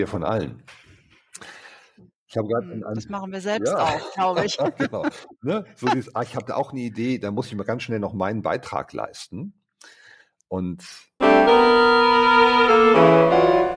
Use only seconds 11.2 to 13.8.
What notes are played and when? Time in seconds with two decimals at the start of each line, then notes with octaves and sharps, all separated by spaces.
11.21 G3 A3 C4 D4 G4
11.47 B3 A#4
12.68 A#3 A4
12.94 C#3 E3
13.30 E3 F#3 F4 D5 F#5